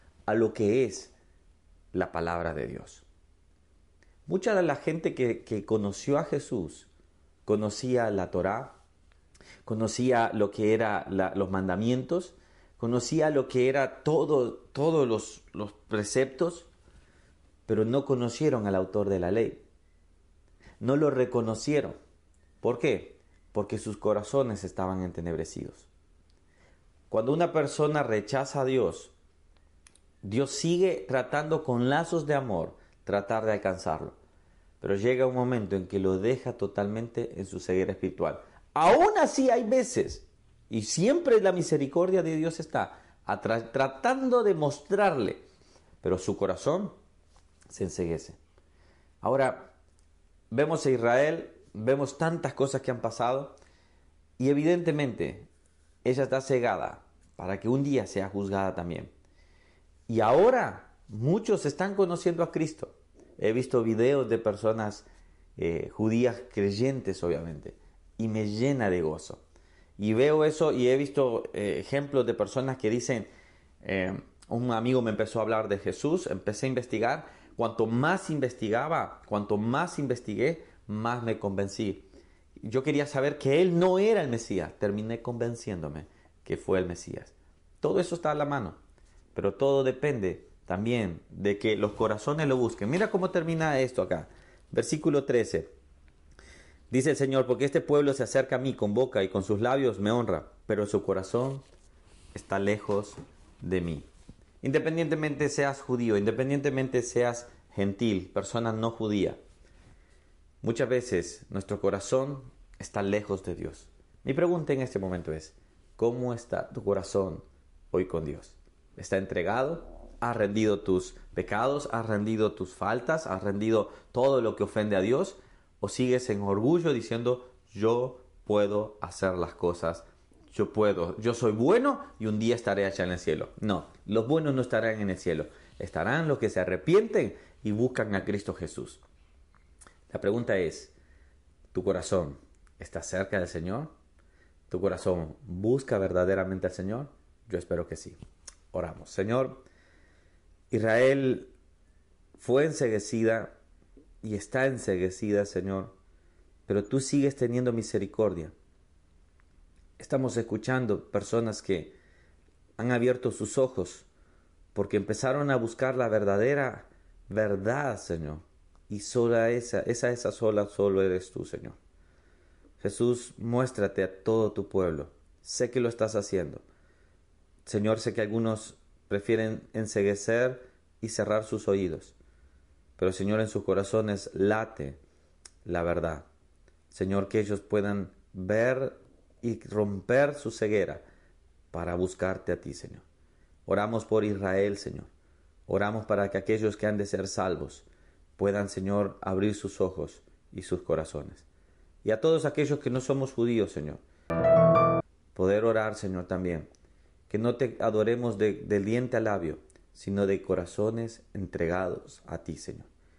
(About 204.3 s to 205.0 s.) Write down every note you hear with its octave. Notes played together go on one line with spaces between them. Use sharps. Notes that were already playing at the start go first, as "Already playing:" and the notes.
Already playing: E2 D5
E1
E5
E1 C#6
E1 D6